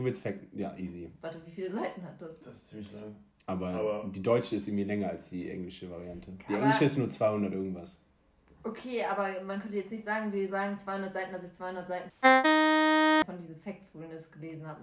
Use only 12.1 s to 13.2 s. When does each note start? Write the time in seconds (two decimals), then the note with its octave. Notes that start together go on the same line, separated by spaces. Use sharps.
12.24 C4
12.45 D#4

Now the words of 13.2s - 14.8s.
von diesem Factfulness gelesen habe.